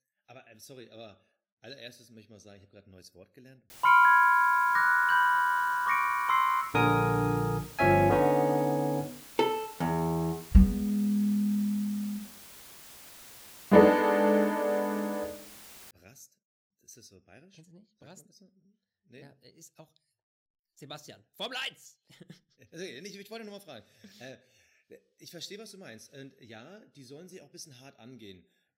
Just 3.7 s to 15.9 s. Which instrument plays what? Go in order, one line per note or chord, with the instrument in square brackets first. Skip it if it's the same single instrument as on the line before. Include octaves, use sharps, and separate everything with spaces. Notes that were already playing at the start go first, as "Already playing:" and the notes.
[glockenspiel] B5 C6 F6 C#7 D7
G#6
D6 F#6 A#6
B5 G6 F#7
C#6 D6 A#6 C#7 D7
C6 E6 C7
[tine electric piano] A#1 D3 A#4 G#5 D#6
G1 F3 C#4 E5 G#5
D3 B3 C#4 D#4
[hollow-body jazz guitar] A4
E2
[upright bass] G#3 B3
[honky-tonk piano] G#3 B3 D4 D#4 A4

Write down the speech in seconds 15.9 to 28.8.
Brast. Ist das so bayerisch? Kennst du nicht? Brast? Nee. Ja, ist auch Sebastian. Formel 1! Also, ich, ich wollte nur mal fragen. Äh, ich verstehe, was du meinst. Und ja, die sollen sich auch ein bisschen hart angehen.